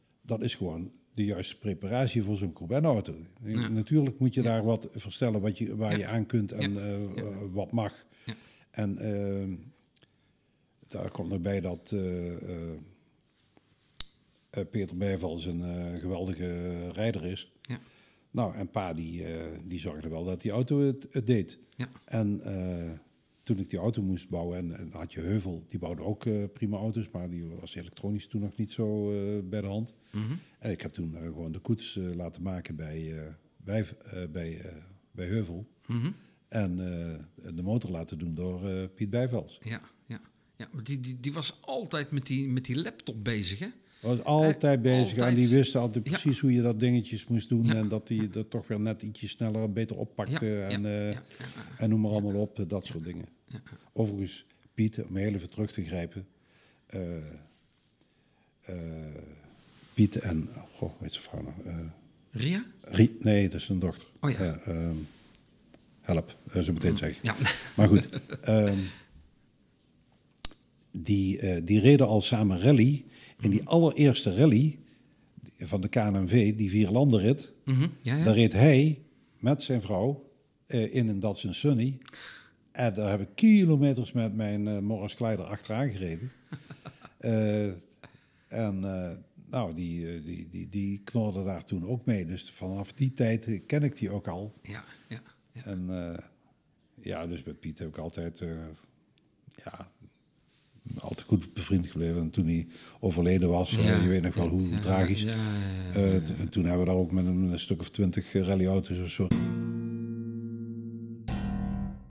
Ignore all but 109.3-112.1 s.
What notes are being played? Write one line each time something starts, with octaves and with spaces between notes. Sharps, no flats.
A2 F3 A#3
D#1 C2 G#2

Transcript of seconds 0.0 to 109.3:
dat is gewoon de juiste preparatie voor zo'n Corbin-auto. Ja. Natuurlijk moet je daar wat verstellen wat je, waar Ja. je aan kunt en eh, wat mag. Ja. En eh, daar komt nog bij dat eh, eh, eh, Peter Bijvals een eh, geweldige rijder is. Ja. Nou, en pa die, eh, die zorgde wel dat die auto het, het deed. Ja. En eh, toen ik die auto moest bouwen, en, en had je Heuvel, die bouwde ook eh, prima auto's, maar die was elektronisch toen nog niet zo eh, bij de hand. Mhm. En ik heb toen eh, gewoon de koets laten maken bij, bij, bij, bij Heuvel. Mhm. En de motor laten doen door Piet Bijvels. Ja, ja. ja maar die, die, die was altijd met die, met die laptop bezig, hè? Was altijd Eh, bezig en die wist altijd precies hoe je dat dingetjes moest doen. En dat hij dat toch weer net ietsje sneller en beter oppakte. En, eh, en noem maar allemaal op, dat soort dingen. Overigens, Piet, om heel even terug te grijpen. eh, eh, Piet en, goh, weet ze vrouw nou? eh, Ria? Rie, nee, dat is een dochter. Oh ja. Eh, ehm, help, eh, zo meteen zeg ik. Ja. Maar goed, ehm, die, eh, die reden al samen rally. In die allereerste rally van de KNMV, die vierlandenrit, Mhm. ja, ja. daar reed hij met zijn vrouw eh, in een Datsun Sunny. En daar heb ik kilometers met mijn eh Morris Kleider achteraan gereden. Eh, en nou, die, die, die, die knorde daar toen ook mee. Dus vanaf die tijd ken ik die ook al. ja, ja, ja. En ja, dus met Piet heb ik altijd, ja, altijd goed bevriend gebleven. En toen hij overleden was, eh, Ja. je weet nog wel hoe Ja, tragisch. ja, ja, ja. Eh, toen hebben we daar ook met een, een stuk of twintig rallyauto's of zo